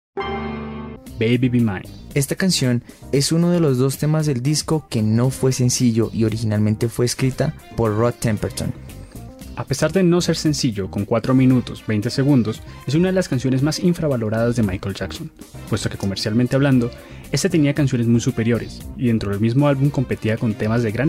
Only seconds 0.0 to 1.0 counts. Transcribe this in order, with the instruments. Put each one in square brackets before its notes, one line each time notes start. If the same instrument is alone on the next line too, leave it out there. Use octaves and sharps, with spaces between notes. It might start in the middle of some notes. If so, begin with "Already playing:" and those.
[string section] D2 B2 A3 [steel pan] G4 C6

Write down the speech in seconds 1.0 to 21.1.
Baby Be Mine. Esta canción es uno de los dos temas del disco que no fue sencillo y originalmente fue escrita por Rod Temperton. A pesar de no ser sencillo, con 4 minutos 20 segundos, es una de las canciones más infravaloradas de Michael Jackson, puesto que comercialmente hablando, este tenía canciones muy superiores, y dentro del mismo álbum competía con temas de gran